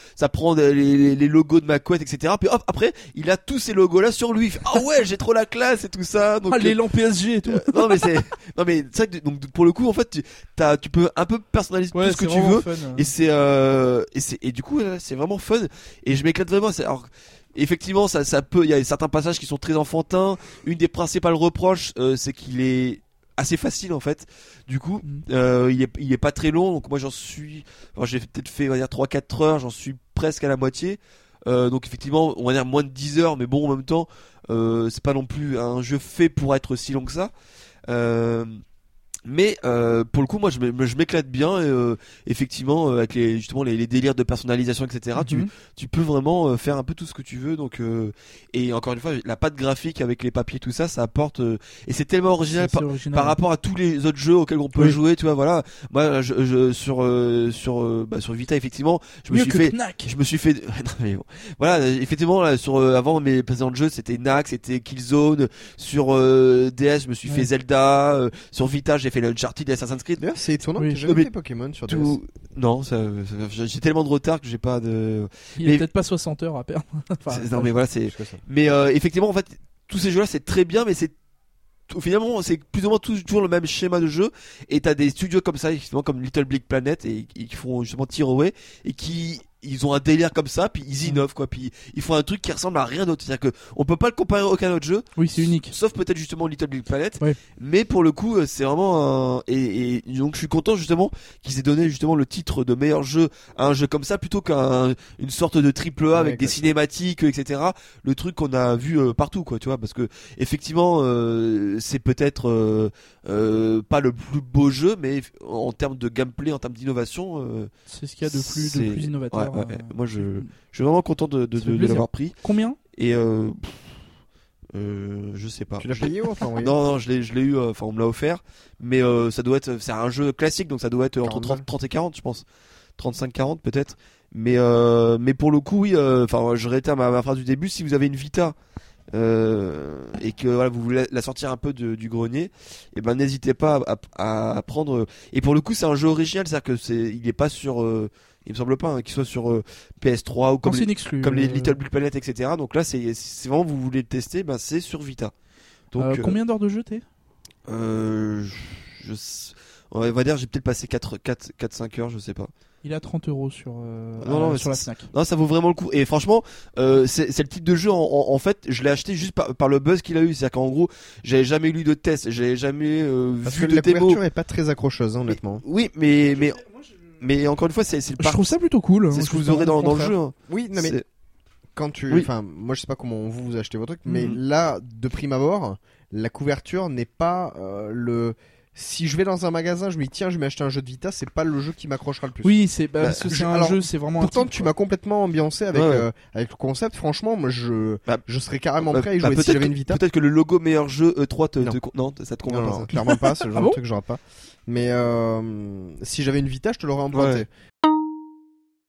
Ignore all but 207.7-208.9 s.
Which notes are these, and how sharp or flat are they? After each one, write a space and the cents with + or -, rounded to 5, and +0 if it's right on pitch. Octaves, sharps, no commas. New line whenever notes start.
D#4 +0 A#5 +0